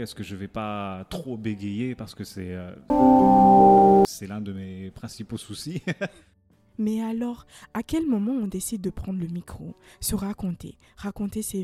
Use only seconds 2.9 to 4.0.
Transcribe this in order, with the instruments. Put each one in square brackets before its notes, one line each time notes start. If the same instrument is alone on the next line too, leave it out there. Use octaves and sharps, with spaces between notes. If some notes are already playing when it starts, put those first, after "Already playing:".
Already playing: [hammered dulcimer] C4 D4
C3
G3
G3
D#3
G3